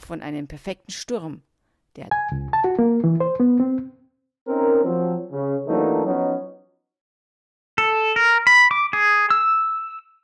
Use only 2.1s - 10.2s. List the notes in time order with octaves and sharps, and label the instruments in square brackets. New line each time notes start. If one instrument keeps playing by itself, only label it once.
[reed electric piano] G#5
C#2
A5
F#4
A#3
E3
C5
B3
C4
[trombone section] C4 C#4 D#4 A#4
F3 F#3 C4
C#3
E3 F#3 A3 A#3 D4 D#4
F3 F#3 B3 C#4 D#4
[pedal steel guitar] A4
A#4
B5
D6
G#4
E6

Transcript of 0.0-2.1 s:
von einem perfekten Sturm, der